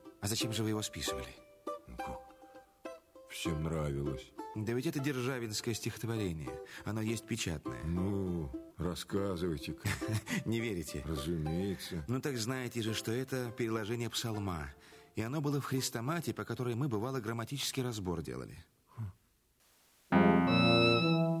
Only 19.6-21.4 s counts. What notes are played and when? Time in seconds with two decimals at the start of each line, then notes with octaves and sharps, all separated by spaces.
20.12 F2 C3 F3 G3 G#3
20.47 A#2 F3 E6
21.00 E3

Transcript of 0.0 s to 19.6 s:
А зачем же вы его списывали? Ну? Всем нравилось. Да ведь это державинское стихотворение. Оно есть печатное. Ну, рассказывайте-ка. Не верите? Разумеется. Ну так знаете же, что это переложение псалма. И оно было в хрестомате, по которой мы, бывало, грамматический разбор делали.